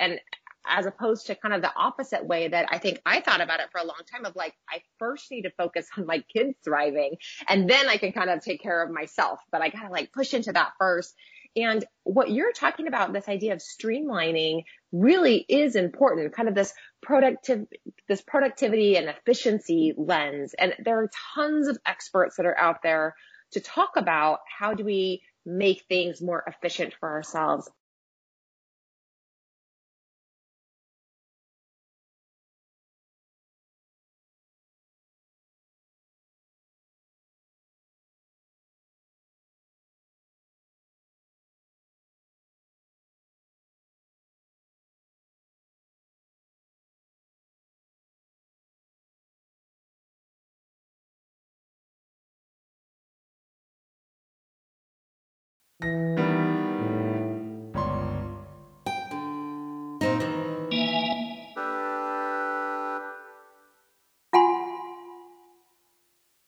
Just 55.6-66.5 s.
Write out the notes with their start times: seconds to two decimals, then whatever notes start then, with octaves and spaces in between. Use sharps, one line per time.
55.82 E3 A#6
56.17 D#3 G3 B3
56.80 A2
57.74 G1 C#2 C#5 D5 C6
58.86 G5
59.11 D3
60.01 A#2 C4 D#4
60.20 D#3 E3
60.71 A#3 E5 G#5
61.56 D4 G4 A4 B4
64.33 F4 F#5 G#5 B5 C6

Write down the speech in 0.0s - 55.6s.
And as opposed to kind of the opposite way that I think I thought about it for a long time of like, I first need to focus on my kids thriving and then I can kind of take care of myself, but I gotta like push into that first. And what you're talking about, this idea of streamlining really is important, kind of this productive, this productivity and efficiency lens. And there are tons of experts that are out there to talk about how do we make things more efficient for ourselves.